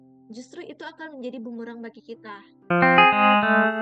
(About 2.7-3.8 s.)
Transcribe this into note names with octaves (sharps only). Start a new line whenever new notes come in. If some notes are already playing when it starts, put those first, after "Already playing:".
Already playing: F3
C4
G#4
G#3
A3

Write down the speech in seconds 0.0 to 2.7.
justru itu akan menjadi bumerang bagi kita.